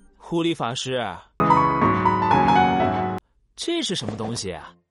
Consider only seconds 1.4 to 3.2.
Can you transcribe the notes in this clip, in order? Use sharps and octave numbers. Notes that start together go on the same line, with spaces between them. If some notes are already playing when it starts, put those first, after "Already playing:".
Already playing: C#2 C#3 E3 G#3 D#6
B5
C#6
G#2 F#3 C#6
B5
A5
D#2 C#3 F#3 G#5
G#5
F#5
G#2 F#3 E5